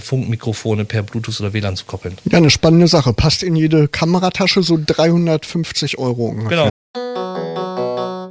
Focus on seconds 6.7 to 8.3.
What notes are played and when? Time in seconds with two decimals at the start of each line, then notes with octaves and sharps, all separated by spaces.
6.95 B3
7.16 F#3
7.35 E2
7.56 F#3
7.77 B2
7.97 F#3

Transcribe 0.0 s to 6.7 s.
Funkmikrofone per Bluetooth oder WLAN zu koppeln. Ja, eine spannende Sache. Passt in jede Kameratasche so 350 Euro ungefähr.